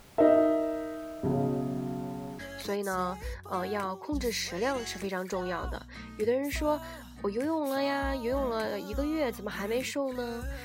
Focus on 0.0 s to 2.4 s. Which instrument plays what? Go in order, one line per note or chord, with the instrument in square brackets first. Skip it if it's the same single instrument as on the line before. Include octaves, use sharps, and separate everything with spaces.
[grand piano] D#4 E5 [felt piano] A#4
[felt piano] B1 C#3 F#3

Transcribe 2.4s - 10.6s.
所以呢，呃，要控制食量是非常重要的。有的人说，我游泳了呀，游泳了一个月，怎么还没瘦呢？